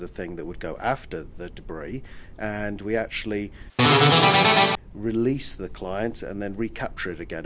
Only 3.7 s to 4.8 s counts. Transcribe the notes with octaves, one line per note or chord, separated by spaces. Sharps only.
B2
D3
C#3
D3
E3
G3
G3
A3
G3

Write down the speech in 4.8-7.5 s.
release the client and then recapture it again.